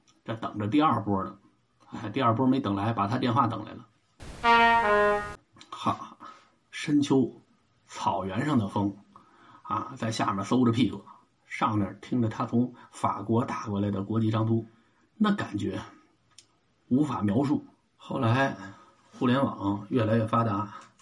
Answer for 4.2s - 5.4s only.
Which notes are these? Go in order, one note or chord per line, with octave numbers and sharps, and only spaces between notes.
A#3
G#3